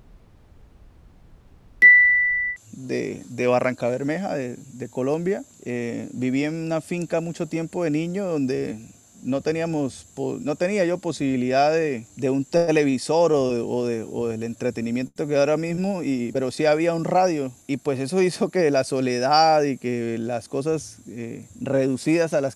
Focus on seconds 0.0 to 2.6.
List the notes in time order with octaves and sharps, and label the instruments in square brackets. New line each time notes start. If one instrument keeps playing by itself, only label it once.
[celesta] B6